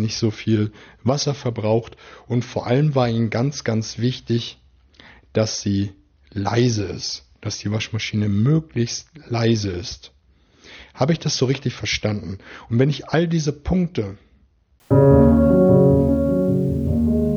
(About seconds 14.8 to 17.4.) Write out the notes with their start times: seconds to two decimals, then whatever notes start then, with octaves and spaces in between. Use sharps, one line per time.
14.91 C#3
15.10 D#2
15.29 C#4
15.50 F#3
15.69 C#3
15.89 D#2
16.08 C#4
16.28 F#3
16.48 C#3
16.67 D#2
16.86 D#2
17.07 G#3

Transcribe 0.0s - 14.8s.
nicht so viel Wasser verbraucht und vor allem war ihnen ganz, ganz wichtig, dass sie leise ist, dass die Waschmaschine möglichst leise ist. Habe ich das so richtig verstanden? Und wenn ich all diese Punkte